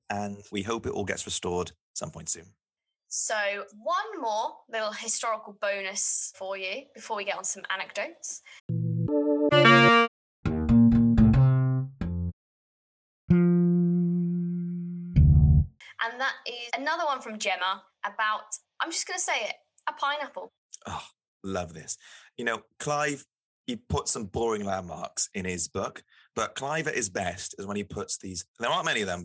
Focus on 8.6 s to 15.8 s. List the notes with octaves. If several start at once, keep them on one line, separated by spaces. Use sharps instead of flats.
A#2 E3
D4 A4 D5
C#3 D4 F4 C#5
A#3
D#2
A#2
A#2 D#3
C2 A2
C3
F2
F3
F1 D2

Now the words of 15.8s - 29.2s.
And that is another one from Gemma about, I'm just going to say it, a pineapple. Oh, love this. You know, Clive, he put some boring landmarks in his book, but Clive at his best is when he puts these, there aren't many of them,